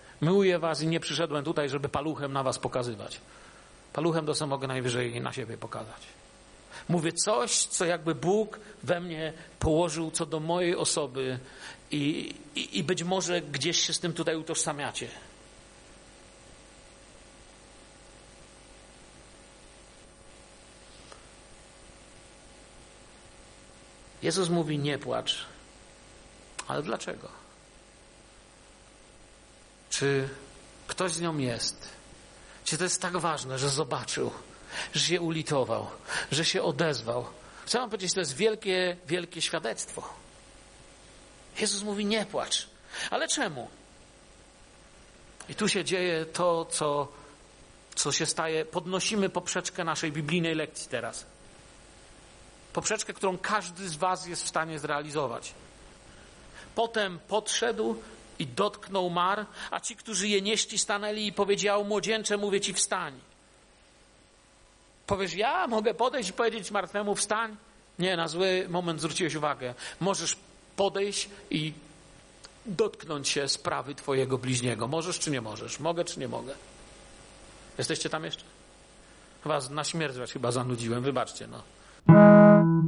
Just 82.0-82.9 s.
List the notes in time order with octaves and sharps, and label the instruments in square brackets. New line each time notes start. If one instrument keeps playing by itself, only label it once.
[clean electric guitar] E3 [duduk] G#3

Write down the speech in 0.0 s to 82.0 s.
Myłuję was i nie przyszedłem tutaj, żeby paluchem na was pokazywać. Paluchem to mogę najwyżej na siebie pokazać. Mówię coś, co jakby Bóg we mnie położył co do mojej osoby i, i, i być może gdzieś się z tym tutaj utożsamiacie. Jezus mówi: Nie płacz. Ale dlaczego? Czy ktoś z nią jest? Czy to jest tak ważne, że zobaczył, że się ulitował, że się odezwał? Chcę wam powiedzieć, to jest wielkie, wielkie świadectwo. Jezus mówi: Nie płacz. Ale czemu? I tu się dzieje to, co, co się staje. Podnosimy poprzeczkę naszej biblijnej lekcji teraz poprzeczkę, którą każdy z Was jest w stanie zrealizować. Potem podszedł i dotknął mar, a ci, którzy je nieśli, stanęli i powiedział młodzieńcze, mówię ci wstań. Powiesz, ja mogę podejść i powiedzieć martwemu wstań? Nie, na zły moment zwróciłeś uwagę. Możesz podejść i dotknąć się sprawy twojego bliźniego. Możesz czy nie możesz? Mogę czy nie mogę? Jesteście tam jeszcze? Chyba na śmierć was chyba zanudziłem, wybaczcie, no.